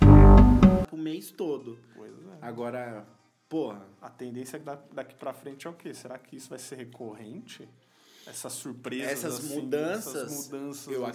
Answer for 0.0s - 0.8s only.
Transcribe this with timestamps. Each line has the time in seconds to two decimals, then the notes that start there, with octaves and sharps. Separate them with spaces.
0.02 G1
0.37 B3
0.63 F#3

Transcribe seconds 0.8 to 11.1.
pro mês todo. Pois é. Agora, porra, A tendência é daqui pra frente é o quê? Será que isso vai ser recorrente? Essas surpresas, essas assim, mudanças, essas mudanças eu assim?